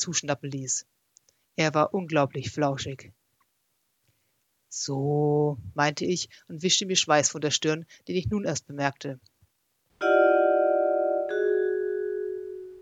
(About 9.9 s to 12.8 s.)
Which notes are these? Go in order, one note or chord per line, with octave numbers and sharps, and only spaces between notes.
E4 F4 G4 D5 D#5 F#5
F#4 G#4